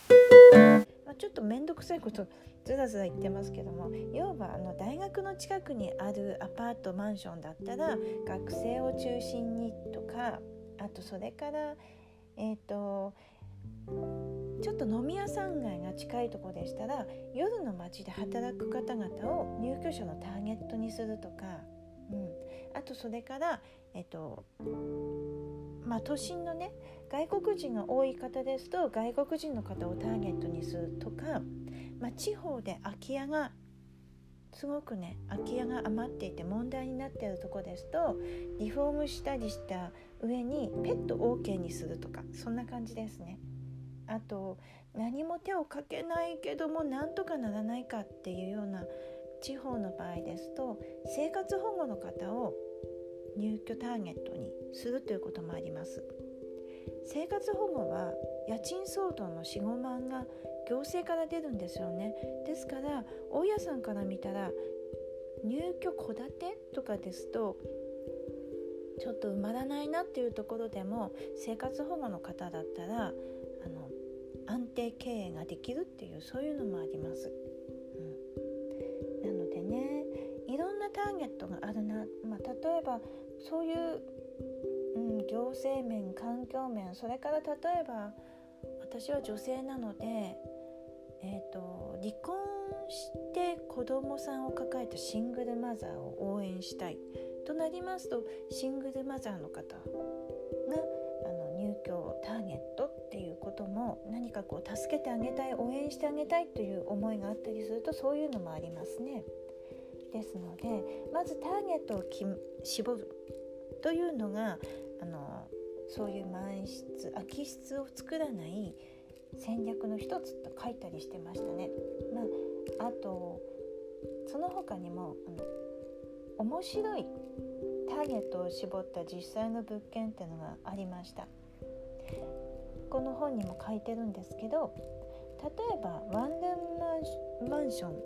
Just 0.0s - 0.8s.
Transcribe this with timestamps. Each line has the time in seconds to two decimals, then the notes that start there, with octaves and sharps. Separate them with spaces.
0.10 B4
0.31 B4
0.52 D3 A3 D5